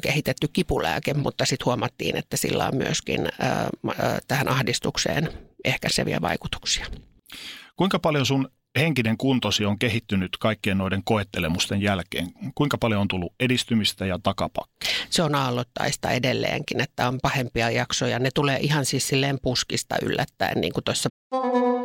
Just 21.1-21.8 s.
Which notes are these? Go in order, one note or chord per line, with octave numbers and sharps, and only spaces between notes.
C4
B3
B3
B3